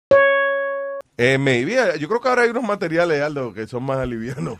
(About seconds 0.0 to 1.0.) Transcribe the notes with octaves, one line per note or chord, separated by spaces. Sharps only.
C#5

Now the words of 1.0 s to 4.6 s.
Eh, maybe, eh, yo creo que ahora hay unos materiales, Aldo, que son más alivianos.